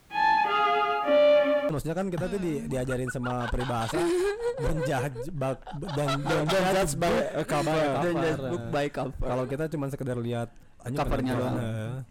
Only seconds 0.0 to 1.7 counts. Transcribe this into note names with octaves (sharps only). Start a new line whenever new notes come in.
G#5 A5
G#4 F5
C#4 D5